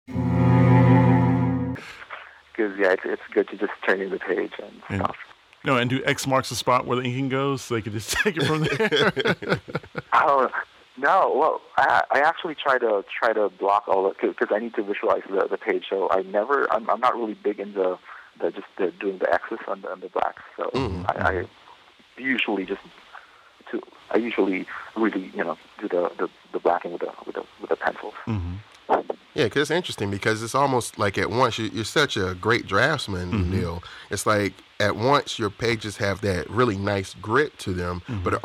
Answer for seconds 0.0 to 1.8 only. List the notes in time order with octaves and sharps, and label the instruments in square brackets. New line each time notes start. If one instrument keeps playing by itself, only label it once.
[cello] F2 B2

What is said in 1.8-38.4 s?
because yeah, it's, it's good to just turn in the page and And- stuff. No, and do X marks the spot where the inking goes, so they could just take it from there. Oh no, well, I, I actually try to try to block all the because I need to visualize the, the page. So I never, I'm, I'm not really big into the just the, doing the X's on the on the blacks. So Mhm. I, I usually just to I usually really you know do the the, the blacking with the with the with the pencils. hmm Yeah, because it's interesting because it's almost like at once you, you're such a great draftsman, Neil. It's like at once your pages have that really nice grit to them, but they're